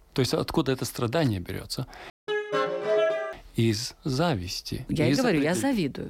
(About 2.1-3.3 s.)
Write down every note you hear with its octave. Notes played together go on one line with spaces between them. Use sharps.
G#4
G3 C4 D4
F3
G#3 B3 G4
E4
G4